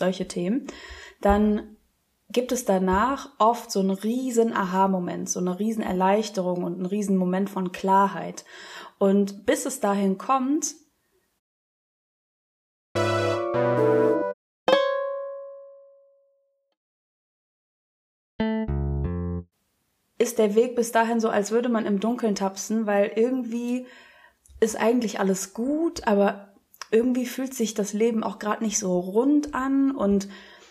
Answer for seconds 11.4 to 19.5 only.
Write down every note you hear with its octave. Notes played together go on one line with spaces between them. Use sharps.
G#2 F4 B4 C#5 D5 E5
B2 G3 B4
D#4 E4 A4
C5 C#5
A3
C#2
F2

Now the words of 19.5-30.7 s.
ist der Weg bis dahin so, als würde man im Dunkeln tapsen, weil irgendwie ist eigentlich alles gut, aber irgendwie fühlt sich das Leben auch gerade nicht so rund an und